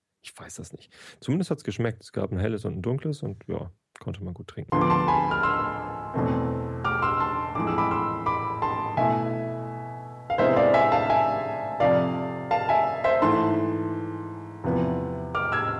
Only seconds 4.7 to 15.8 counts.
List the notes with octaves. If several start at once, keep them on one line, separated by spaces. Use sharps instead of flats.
D2 D3 F3 B3 C6
D6
A5 C6
G#5 B5
F6
C6 E6
E2 B2 A3 C4
D6 F6
C6 E6
A5 C6
F2 E3 G#3 D6
E6
B5 D6
C6 E6
B5 D6
A5 C6
B2 A3 E4 E5 G#5
F5
C3 G#3 B3 E4 C5 E5
D5 F5
E5 G#5
F5 A5
E5 G#5
F2 C3 F3 D5 F5
F5 A5
E5 G#5
C5 E5
G#2 E3 A3 A5 C6
E2 C3 F3 B3 E4
D6 F6
E6 G#6